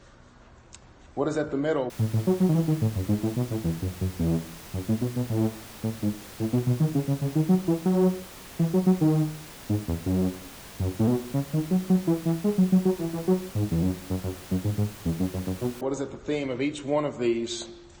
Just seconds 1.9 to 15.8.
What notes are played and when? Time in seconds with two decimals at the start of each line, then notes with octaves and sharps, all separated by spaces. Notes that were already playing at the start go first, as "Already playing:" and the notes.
1.99 A2
2.13 A2
2.27 F#3
2.40 F#3
2.49 D#3
2.55 E3
2.68 D#3
2.81 A2
2.96 F#2
3.09 G#2
3.23 A2
3.36 B2
3.51 A2
3.64 E2
3.82 F#2
4.01 F#2
4.19 E2
4.74 F#2
4.89 A2
5.01 B2
5.16 B2
5.29 A2
5.84 A2
6.02 G#2
6.40 A2
6.53 B2
6.67 B2
6.80 D#3
6.95 C#3
7.08 C#3
7.22 C#3
7.35 D#3
7.49 F#3
7.68 E3
7.85 F#3
8.59 E3
8.74 F#3
8.86 F#3
9.01 D#3
9.69 G#2
9.88 E2
10.06 F#2
10.80 F#2
10.99 A2
11.07 B2
11.34 C#3
11.53 D#3
11.71 F#3
11.90 F#3
12.07 E3
12.26 E3
12.44 G#3
12.58 F#3
12.72 F#3
12.85 F#3
12.99 E3
13.13 E3
13.28 F#3
13.55 G#2
13.71 E2
13.82 F#2
14.10 F#2
14.23 F#2
14.51 F#2
14.64 G#2
14.78 G#2
15.05 E2
15.20 F#2
15.34 F#2
15.47 F#2
15.61 B2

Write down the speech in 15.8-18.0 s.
What is at the theme of each one of these?